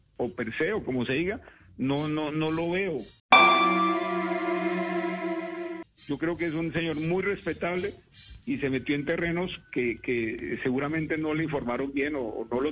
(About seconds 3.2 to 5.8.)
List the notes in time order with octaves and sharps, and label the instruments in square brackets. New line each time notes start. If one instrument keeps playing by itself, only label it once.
[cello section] F#3 E4 F4 [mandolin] D6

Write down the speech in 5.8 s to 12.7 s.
Yo creo que es un señor muy respetable y se metió en terrenos que, que seguramente no le informaron bien o, no los